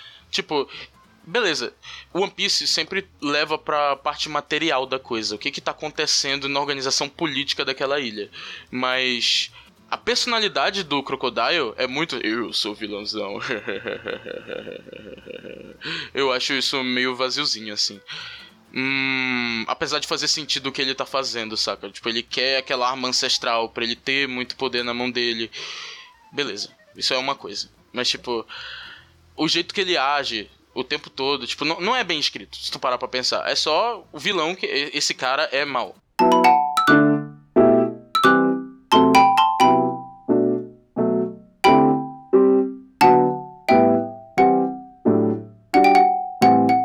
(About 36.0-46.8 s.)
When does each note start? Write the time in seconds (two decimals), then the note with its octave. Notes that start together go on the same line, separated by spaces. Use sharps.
36.19 F#3 B3 E4 A5
36.32 B5
36.44 F#5 A5
36.77 E6
36.87 D3 A3 D4 D6 F#6
37.56 B2 A3 E4 G4
38.15 E6
38.24 E3 G3 C4 D6 F#6
38.92 C3 F#3 A3 C4 A5 C6
39.15 G5 B5
39.38 A5 C6
39.60 C3 F#3 B3 E4 G5 B5
40.28 B2 A3 D4 F#4
40.96 B2 F#3 A3
41.64 D3 A3 C4 E4 G4 G5 B5
42.33 G3 C4 G4
43.01 D3 F#3 B3 F#4 F#5 A5
43.69 A2 G3 B3 E4 E5 G5
44.37 E3 G3 C4 G4 F#5
45.05 A2 F#3 A3 D4 G4
45.73 G3 D4 F#4 F#5
45.84 G5
45.95 F#5
46.41 A2 E3 G3 C4 F#5
46.69 F#5